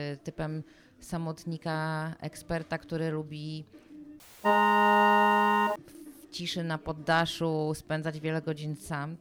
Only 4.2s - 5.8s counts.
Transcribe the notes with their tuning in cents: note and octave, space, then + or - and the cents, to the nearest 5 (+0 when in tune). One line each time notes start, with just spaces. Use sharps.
G#3 +0 A#5 -10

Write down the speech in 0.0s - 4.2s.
typem samotnika, eksperta, który lubi